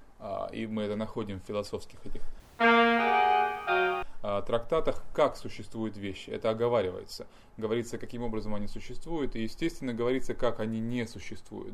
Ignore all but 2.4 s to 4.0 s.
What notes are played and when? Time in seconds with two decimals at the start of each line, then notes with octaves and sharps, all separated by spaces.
2.60 A#3
2.98 G4 G#4 D#5 F#5
3.67 F#3 F#4 D#5 F5 G5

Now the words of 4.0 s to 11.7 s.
а, трактатах, как существуют вещи. Это оговаривается. Говорится, каким образом они существуют, и, естественно, говорится, как они не существуют.